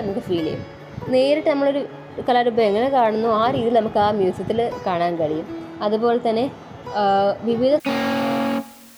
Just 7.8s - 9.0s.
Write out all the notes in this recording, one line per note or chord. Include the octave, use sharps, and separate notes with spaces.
A#3 C#4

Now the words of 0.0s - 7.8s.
നമുക്ക് ഫീൽ ചെയ്യും. നേരിട്ട് നമ്മളൊരു കലാരൂപം എങ്ങനെ കാണുന്നു ആ രീതിയിൽ നമുക്ക് ആ മ്യൂസിയത്തിൽ കാണാൻ കഴിയും. അതുപോലെ തന്നെ വിവിധ